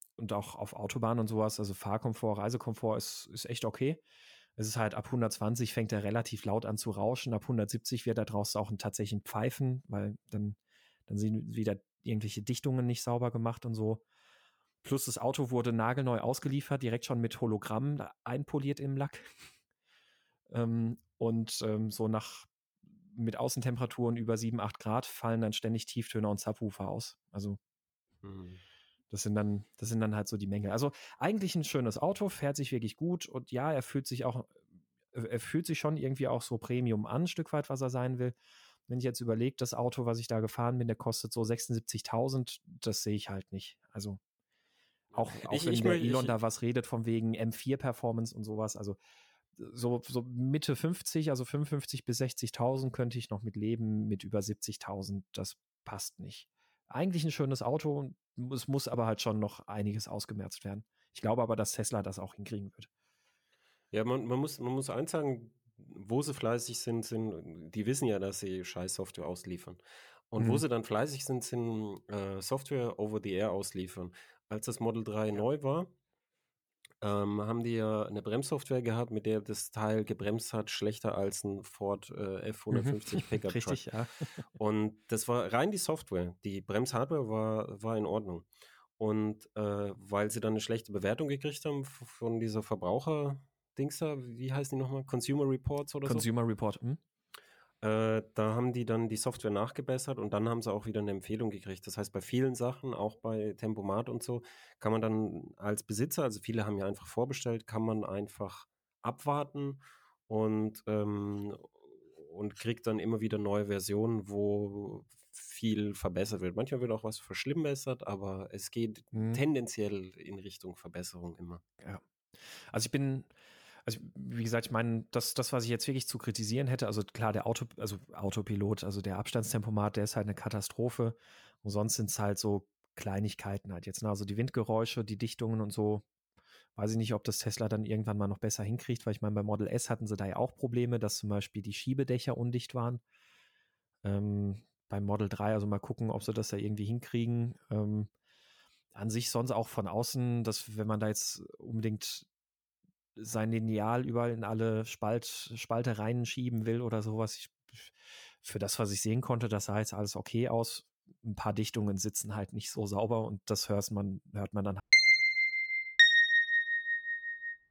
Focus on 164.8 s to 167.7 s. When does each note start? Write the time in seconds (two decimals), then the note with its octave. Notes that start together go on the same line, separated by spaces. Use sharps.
164.93 C7
165.99 A#6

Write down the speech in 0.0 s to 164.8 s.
und auch auf Autobahn und sowas, also Fahrkomfort, Reisekomfort ist, ist echt okay. Es ist halt ab 120 fängt er relativ laut an zu rauschen. Ab 170 wird da draußen auch ein tatsächlichen Pfeifen, weil dann, dann sind wieder irgendwelche Dichtungen nicht sauber gemacht und so. Plus das Auto wurde nagelneu ausgeliefert, direkt schon mit Hologramm einpoliert im Lack. ähm, und ähm, so nach mit Außentemperaturen über 7, 8 Grad fallen dann ständig Tieftöner und Subwoofer aus. Also hm. Das sind dann, das sind dann halt so die Mängel. Also eigentlich ein schönes Auto, fährt sich wirklich gut und ja, er fühlt sich auch, er fühlt sich schon irgendwie auch so Premium an, ein Stück weit, was er sein will. Wenn ich jetzt überlege, das Auto, was ich da gefahren bin, der kostet so 76.000, das sehe ich halt nicht. Also auch, auch ich, wenn ich, der Elon ich, da was redet von wegen M4-Performance und sowas, also so, so Mitte 50, also 55 bis 60.000 könnte ich noch mit leben, mit über 70.000, das passt nicht. Eigentlich ein schönes Auto, es muss aber halt schon noch einiges ausgemerzt werden. Ich glaube aber, dass Tesla das auch hinkriegen wird. Ja, man, man, muss, man muss eins sagen, wo sie fleißig sind, sind, die wissen ja, dass sie scheiß Software ausliefern. Und mhm. wo sie dann fleißig sind, sind äh, Software over the air ausliefern. Als das Model 3 ja. neu war, ähm, haben die ja eine Bremssoftware gehabt, mit der das Teil gebremst hat, schlechter als ein Ford äh, F150 mhm. Pickup Truck. Richtig, ja. Und das war rein die Software. Die Bremshardware war, war in Ordnung. Und äh, weil sie dann eine schlechte Bewertung gekriegt haben von dieser Verbraucher-Dings da, wie heißen die nochmal? Consumer Reports oder Consumer so? Consumer Report, hm? Äh, da haben die dann die Software nachgebessert und dann haben sie auch wieder eine Empfehlung gekriegt. Das heißt, bei vielen Sachen, auch bei Tempomat und so, kann man dann als Besitzer, also viele haben ja einfach vorbestellt, kann man einfach abwarten und, ähm, und kriegt dann immer wieder neue Versionen, wo viel verbessert wird. Manchmal wird auch was verschlimmbessert, aber es geht mhm. tendenziell in Richtung Verbesserung immer. Ja. Also ich bin, also wie gesagt, ich meine, das, das, was ich jetzt wirklich zu kritisieren hätte, also klar, der Auto, also Autopilot, also der Abstandstempomat, der ist halt eine Katastrophe. Und sonst sind es halt so Kleinigkeiten halt jetzt. Ne? Also die Windgeräusche, die Dichtungen und so. Weiß ich nicht, ob das Tesla dann irgendwann mal noch besser hinkriegt, weil ich meine, bei Model S hatten sie da ja auch Probleme, dass zum Beispiel die Schiebedächer undicht waren. Ähm, beim Model 3, also mal gucken, ob sie das da irgendwie hinkriegen. Ähm, an sich sonst auch von außen, dass wenn man da jetzt unbedingt sein Lineal überall in alle Spalt, Spalte reinschieben will oder sowas. Ich, für das, was ich sehen konnte, das sah jetzt alles okay aus. Ein paar Dichtungen sitzen halt nicht so sauber und das hört man, hört man dann